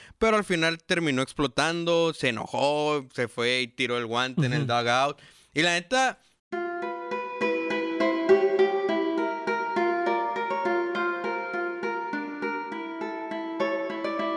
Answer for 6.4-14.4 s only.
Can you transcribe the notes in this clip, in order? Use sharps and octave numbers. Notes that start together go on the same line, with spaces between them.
F4
B4
B4
E4 B4
E4 B4
E4 C5
G4 C#5
G4
E4
A#4
A#4
F4
A#4 D5
A#4
C#5
F4
F4 C5
A#4
F4
A#4
D4
A#4
E4
A4
E4
A4 C#5
E4
D5
E4